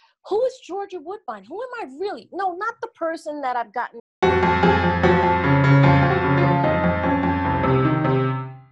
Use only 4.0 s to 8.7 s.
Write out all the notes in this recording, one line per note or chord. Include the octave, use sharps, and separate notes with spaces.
F2 F#4
F2
F2 G#4
F2
F3 F#4
F2
C#3
C#3
F2 F4
F2
F#4
C#3
F4
F3
F2 D#4
F2
F2 C#4
F2
C2
C3
D#3
C3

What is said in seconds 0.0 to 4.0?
who is georgia woodbine who am i really no not the person that i've gotten